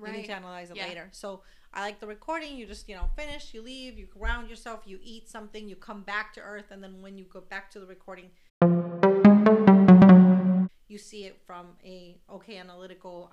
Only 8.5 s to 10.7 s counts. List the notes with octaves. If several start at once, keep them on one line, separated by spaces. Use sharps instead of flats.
F3
G3
G#3
A3
G3
F#3
G3
F#3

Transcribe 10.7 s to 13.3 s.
you see it from a okay analytical.